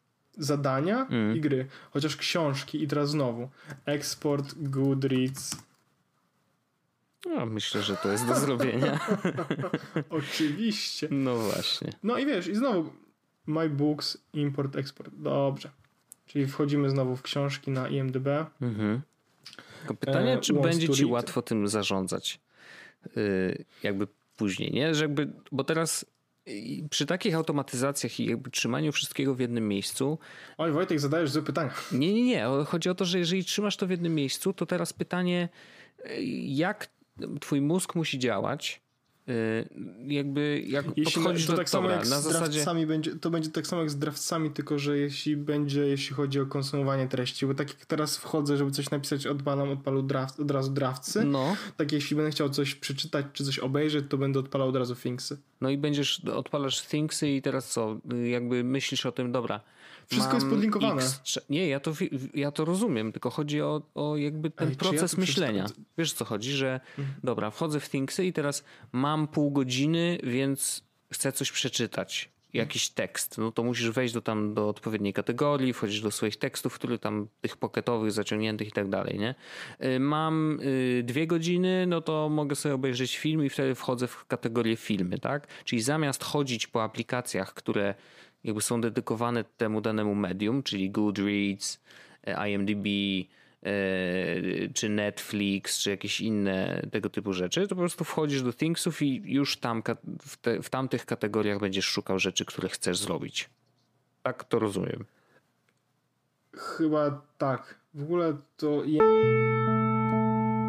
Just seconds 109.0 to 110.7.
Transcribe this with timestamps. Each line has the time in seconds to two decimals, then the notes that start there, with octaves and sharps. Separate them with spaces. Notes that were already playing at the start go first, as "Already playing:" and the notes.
Already playing: A3 A4
109.23 B2
109.68 A3
110.12 A3